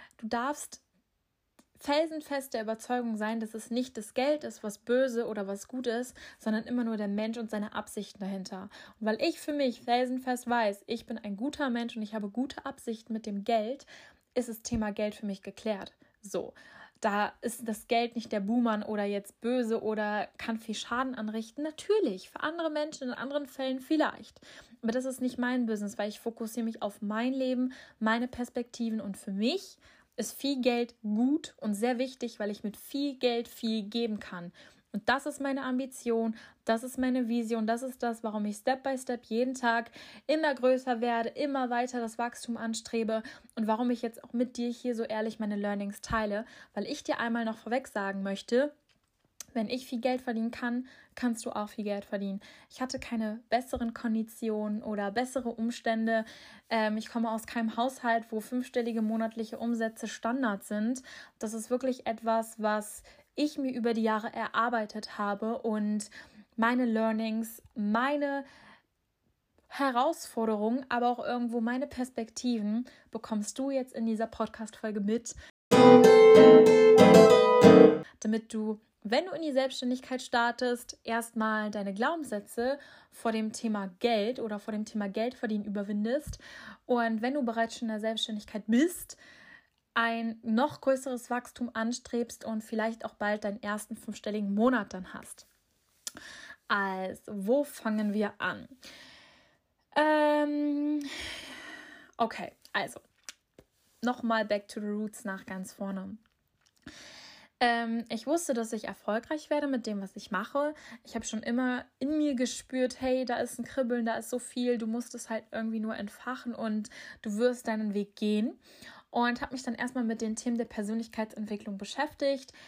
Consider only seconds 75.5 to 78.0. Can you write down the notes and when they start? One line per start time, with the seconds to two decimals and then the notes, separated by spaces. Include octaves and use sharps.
75.71 E2 B2 A3 C4 G4 B4
76.04 A4 C5
76.35 E2 D#3 A3 C4
76.66 A4 C5
76.98 F#2 E3 A3 C4 B4 D#5
77.14 C5 E5
77.30 B4 D#5
77.61 F#2 D#3 A3 C4